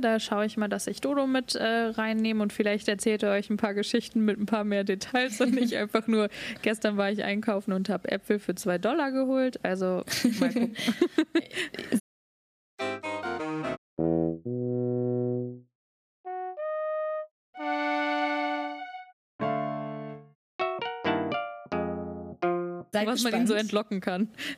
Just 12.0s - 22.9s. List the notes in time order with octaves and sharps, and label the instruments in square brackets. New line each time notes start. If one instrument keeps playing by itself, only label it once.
[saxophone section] G#2 C4 E4 G4 E5
G2 D#4 C5 D#5
F2 A#3 F4 A#4 F5 F#5
D#3
D2 B2 D#3 A3 C4 D#5
[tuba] E2
B2
[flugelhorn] F#4
D#5
[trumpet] D4 [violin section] F#5
[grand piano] D3 A3 F5
[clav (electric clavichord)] F#4 E5
A#4 F#5
G2 D#3 A#3 E4 F#5 A5
D5 F5
F2 G#3
F3 F4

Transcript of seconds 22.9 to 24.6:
gespannt. man ihn so entlocken kann.